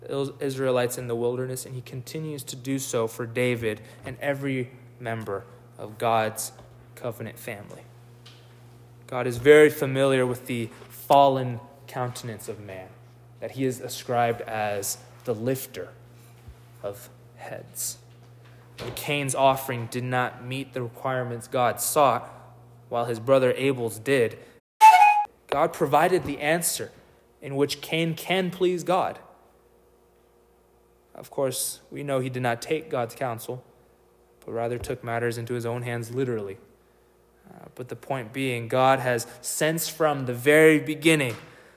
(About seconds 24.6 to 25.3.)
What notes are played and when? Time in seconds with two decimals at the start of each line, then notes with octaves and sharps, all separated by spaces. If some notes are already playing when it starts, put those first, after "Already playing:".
24.81 A5
24.92 F#5
25.00 G#5